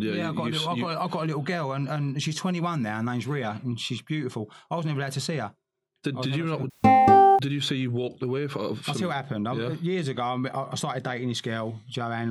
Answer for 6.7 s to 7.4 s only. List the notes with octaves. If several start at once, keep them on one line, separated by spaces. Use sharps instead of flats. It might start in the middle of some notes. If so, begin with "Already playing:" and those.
C4
G4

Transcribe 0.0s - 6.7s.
Yeah, yeah, I've got, a you- little, I've, you- got, I've got a little girl, and, and she's 21 now. Her name's Ria, and she's beautiful. I was never allowed to see her. Did, did you not?